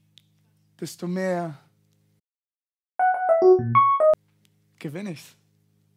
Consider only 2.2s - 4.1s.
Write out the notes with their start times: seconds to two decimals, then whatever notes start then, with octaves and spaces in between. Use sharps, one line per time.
2.99 F#5
3.14 F#5
3.29 E5
3.42 F#4
3.59 A#2
3.75 C#6
4.00 D#5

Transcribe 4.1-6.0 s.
gewinne ich